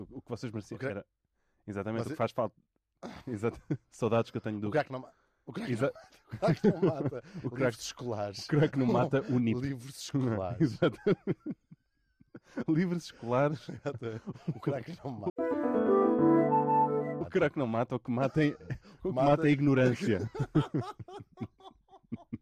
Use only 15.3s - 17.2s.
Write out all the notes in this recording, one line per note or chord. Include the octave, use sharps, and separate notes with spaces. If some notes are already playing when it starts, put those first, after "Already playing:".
E4 B4
D4
E4
B3
A3 B4
B3 G4
B3 E4
D3 E4
E5
A5
A5
A4
E5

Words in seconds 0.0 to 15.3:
O, o que vocês mereciam O crack- era. Exatamente. O que faz falta. Exato. Saudades que eu tenho do. O crack não, o crack Exa- o crack não mata. O crack- Livros escolares. O crack não mata o NIP. Livros escolares. Exatamente. Livros escolares. o crack não mata.